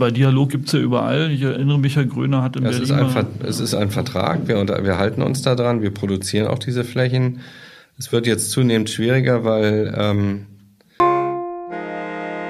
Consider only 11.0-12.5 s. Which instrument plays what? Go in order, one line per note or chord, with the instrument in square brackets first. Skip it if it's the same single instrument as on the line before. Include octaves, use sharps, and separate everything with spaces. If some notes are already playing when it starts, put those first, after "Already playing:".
Already playing: [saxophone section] C#3 G#3 C#4 [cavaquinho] F4
[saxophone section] F3 G#3 D#4 A#4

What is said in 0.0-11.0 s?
Bei Dialog gibt's ja überall. Ich erinnere mich, Herr Gröner hat im ja, Berlin... Es ist, ein Ver es ist ein Vertrag, wir, wir halten uns da dran, wir produzieren auch diese Flächen. Es wird jetzt zunehmend schwieriger, weil ähm,